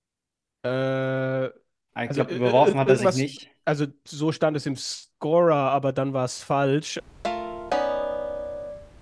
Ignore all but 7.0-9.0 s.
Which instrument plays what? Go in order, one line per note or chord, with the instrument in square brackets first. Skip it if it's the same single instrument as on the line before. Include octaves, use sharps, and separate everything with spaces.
[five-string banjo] A3 F4 A#4
[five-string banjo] B3 C#4 D#4 [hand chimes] D5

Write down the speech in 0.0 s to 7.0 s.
Äh, ich also, glaube, überworfen hat er sich nicht. Also so stand es im Scorer, aber dann war es falsch.